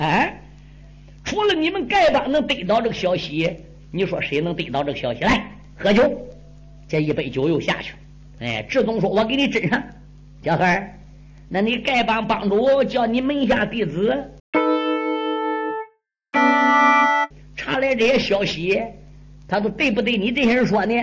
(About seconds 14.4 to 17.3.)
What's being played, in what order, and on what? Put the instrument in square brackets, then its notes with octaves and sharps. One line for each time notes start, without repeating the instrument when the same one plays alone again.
[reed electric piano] D#4 B4 [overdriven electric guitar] A4
[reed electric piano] B3 C#4 [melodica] D4 E5 [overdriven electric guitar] D5